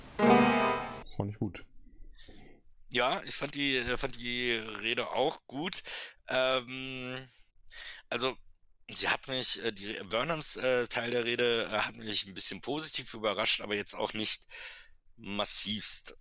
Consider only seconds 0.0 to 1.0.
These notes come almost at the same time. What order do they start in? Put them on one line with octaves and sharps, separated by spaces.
G#3 A#3 C3 B3